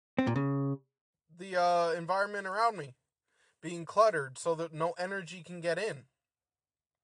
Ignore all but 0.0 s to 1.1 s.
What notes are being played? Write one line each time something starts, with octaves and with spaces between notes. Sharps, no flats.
C4
A#2
C#3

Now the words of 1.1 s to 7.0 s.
the uh, environment around me being cluttered so that no energy can get in.